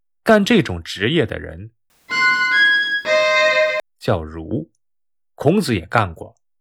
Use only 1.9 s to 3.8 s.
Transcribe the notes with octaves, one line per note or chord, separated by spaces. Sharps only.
C6 F#6
G#6
C5 D#5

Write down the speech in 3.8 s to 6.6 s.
叫儒，孔子也干过，